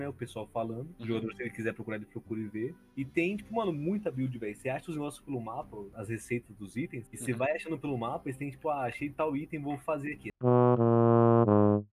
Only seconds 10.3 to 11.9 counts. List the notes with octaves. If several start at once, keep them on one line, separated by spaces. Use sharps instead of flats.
B2
A#2
G#2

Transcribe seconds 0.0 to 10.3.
né? O pessoal falando. O Uhum. jogador, se ele quiser procurar, ele procura e vê. E tem, tipo, mano, muita build, velho. Você acha os negócios pelo mapa, as receitas dos itens, e você Uhum. vai achando pelo mapa, e você tem, tipo, ah, achei tal item, vou fazer aqui.